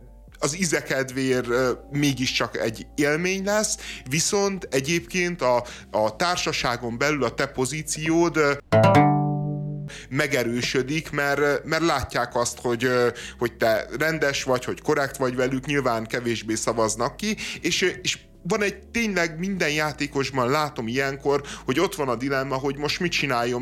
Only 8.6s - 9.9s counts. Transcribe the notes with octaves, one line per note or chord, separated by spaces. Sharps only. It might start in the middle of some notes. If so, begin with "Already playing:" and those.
A2
G3
D3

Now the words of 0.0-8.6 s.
az ízekedvér mégiscsak egy élmény lesz, viszont egyébként a, a társaságon belül a te pozíciód